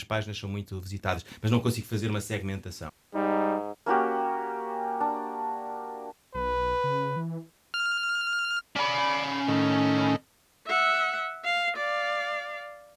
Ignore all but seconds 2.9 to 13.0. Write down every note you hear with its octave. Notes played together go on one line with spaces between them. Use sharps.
G#2 G3 D#4
A#3 C#4 F#4 G4
D4
B1 B4
C#3
E3
F6
C#4 D5 B5
A2 D#3
E5 F#5
F5
D5 F5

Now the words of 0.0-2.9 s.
páginas são muito visitadas. Mas não consigo fazer uma segmentação.